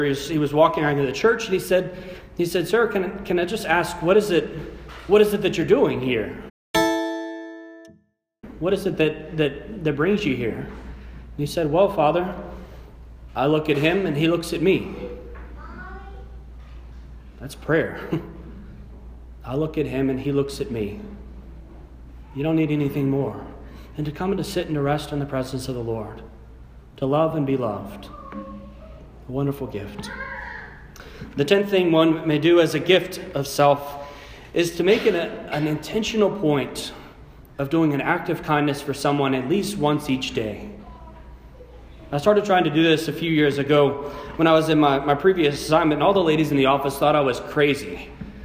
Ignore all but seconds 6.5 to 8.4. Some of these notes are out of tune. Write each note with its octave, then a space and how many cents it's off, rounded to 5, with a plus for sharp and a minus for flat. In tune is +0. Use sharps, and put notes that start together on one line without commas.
E4 +0 A4 -5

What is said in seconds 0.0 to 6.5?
He was, he was walking out into the church and he said, he said, Sir, can I, can I just ask, what is it, what is it that you're doing here?